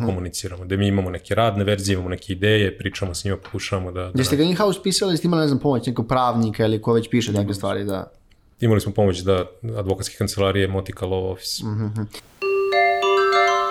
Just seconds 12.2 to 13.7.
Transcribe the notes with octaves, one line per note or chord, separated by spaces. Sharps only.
G4
D5 F5
G4 B5 D6
E6 G6
D5 F5 D6 F6
C6 E6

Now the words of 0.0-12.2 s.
komuniciramo, da mi imamo neke radne verzije, imamo neke ideje, pričamo sa njima, pokušavamo da... da Jeste ga in-house pisali ili ste imali, ne znam, pomoć nekog pravnika ili ko već piše neke stvari, da... Imali smo pomoć da advokatske kancelarije, Motika Law Office. Mm -hmm.